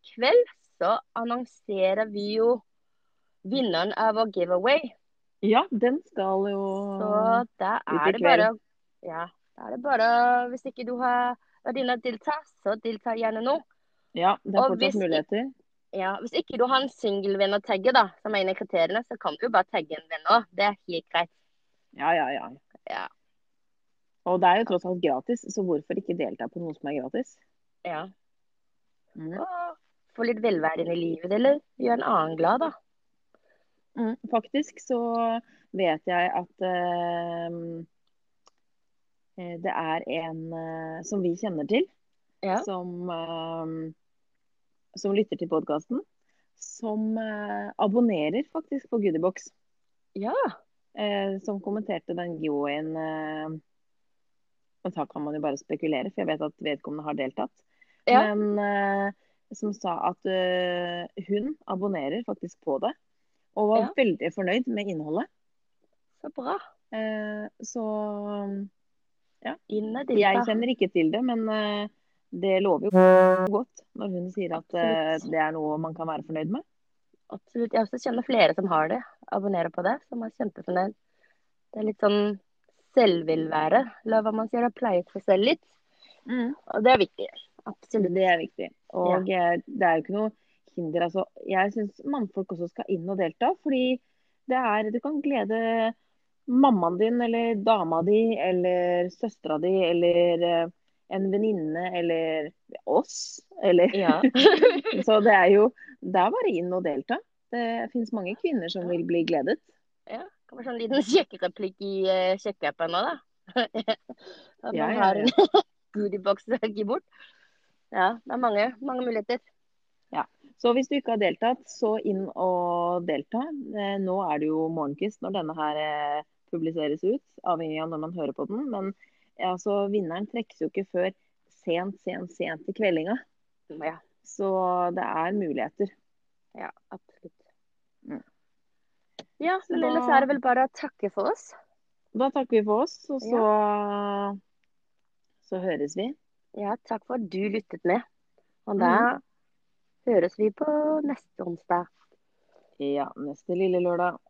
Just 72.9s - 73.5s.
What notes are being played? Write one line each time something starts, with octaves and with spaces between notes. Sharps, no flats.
F#3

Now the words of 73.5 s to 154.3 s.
jo godt når hun sier at eh, Absolutt. det er noe man kan være fornøyd med. Absolutt. Jeg også kjenner flere som har det. Abonnerer på det, som er kjempefornøyd. Det er litt sånn selvvillvære. eller hva man sier. Det pleier seg selv litt. Mm. Og det er viktig. Absolutt. Det er viktig. Og ja. det er jo ikke noe hinder. Altså, jeg syns mannfolk også skal inn og delta, fordi det er Du kan glede mammaen din eller dama di eller søstera di eller eh, en venninne eller oss. Eller Ja. Så det er jo Det er bare inn og delta. Det finnes mange kvinner som vil bli gledet. ja. Kan være sånn liten sjekkereplikk i uh, sjekkeappen nå, da. At man Ja, ja, har en goodiebox å gi bort. Ja, det er mange, mange muligheter. Så hvis du ikke har deltatt, så inn og delta. Eh, Nå er det jo morgenkvist når denne her publiseres ut, avhengig av når man hører på den. Men ja, altså, vinneren trekkes jo ikke før sent, sent, sent i kveldinga. Ja, Så det er muligheter. ja absolutt. Mm. Ja, Så men da- ellers er det vel bare å takke for oss. Da takker vi for oss, og så, så høres vi. Ja, takk for at du lyttet med. Og da høres vi på neste onsdag. Ja, neste lille lørdag.